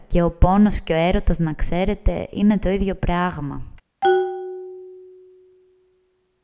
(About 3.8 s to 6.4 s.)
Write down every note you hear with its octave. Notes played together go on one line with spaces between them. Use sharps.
F#4 G5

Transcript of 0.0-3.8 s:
Και ο πόνος και ο έρωτας, να ξέρετε, είναι το ίδιο πράγμα.